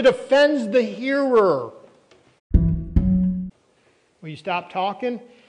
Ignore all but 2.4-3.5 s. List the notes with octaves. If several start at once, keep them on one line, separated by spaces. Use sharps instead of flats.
E3
F#3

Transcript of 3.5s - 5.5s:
Will you stop talking?